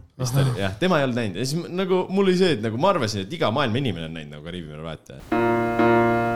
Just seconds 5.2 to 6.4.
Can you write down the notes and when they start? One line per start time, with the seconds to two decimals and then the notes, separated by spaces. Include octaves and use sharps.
5.32 A#2
5.79 A#2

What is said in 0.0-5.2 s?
vist oli, jah, tema ei olnud näinud ja siis nagu mul oli see, et nagu ma arvasin, et iga maailma inimene on näinud nagu Kariibi mere vaata.